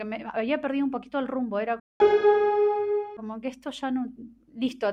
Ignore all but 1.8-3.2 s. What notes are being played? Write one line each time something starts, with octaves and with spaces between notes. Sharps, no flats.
G#4 G#5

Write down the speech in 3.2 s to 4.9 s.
como que esto ya no, listo,